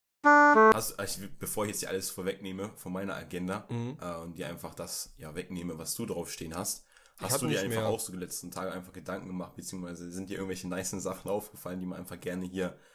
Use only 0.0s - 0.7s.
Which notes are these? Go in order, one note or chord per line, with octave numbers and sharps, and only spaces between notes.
D4
A3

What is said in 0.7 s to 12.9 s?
Hast, ich, bevor ich jetzt hier alles vorwegnehme von meiner Agenda mhm. äh, und dir einfach das ja wegnehme, was du draufstehen hast, hast du dir einfach mehr. auch so die letzten Tage einfach Gedanken gemacht, beziehungsweise sind dir irgendwelche nice Sachen aufgefallen, die man einfach gerne hier